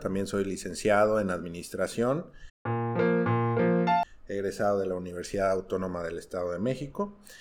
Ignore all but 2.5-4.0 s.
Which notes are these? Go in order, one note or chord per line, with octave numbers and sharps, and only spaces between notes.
A#2
F3 A#3
A#2
F3 A#3
F5 A5